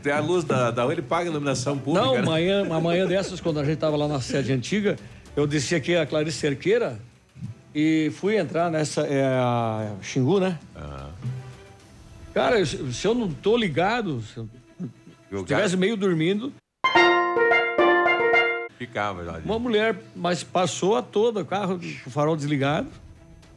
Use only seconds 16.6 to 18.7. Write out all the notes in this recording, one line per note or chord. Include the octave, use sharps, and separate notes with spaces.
C6
F4 F5 A#5
A#4
F5
F4 D5
F5
A#4
F5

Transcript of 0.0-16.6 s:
Tem a luz da, da ele paga a iluminação pública. Não, né? amanhã, uma manhã dessas, quando a gente tava lá na sede antiga, eu desci aqui a Clarice Cerqueira e fui entrar nessa. É a Xingu, né? Ah. Cara, se eu não tô ligado, se eu estivesse meio dormindo.